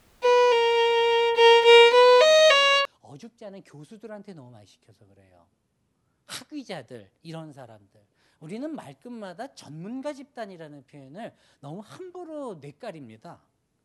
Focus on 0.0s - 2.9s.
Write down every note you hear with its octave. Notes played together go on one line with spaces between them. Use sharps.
B4
A#4
A#4
A#4
B4
D#5
C#5